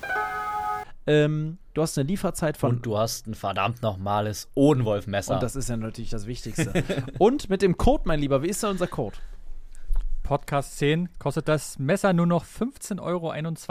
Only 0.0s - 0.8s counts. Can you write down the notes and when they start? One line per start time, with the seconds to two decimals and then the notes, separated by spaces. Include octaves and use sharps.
0.03 G5
0.09 F#5
0.15 G#4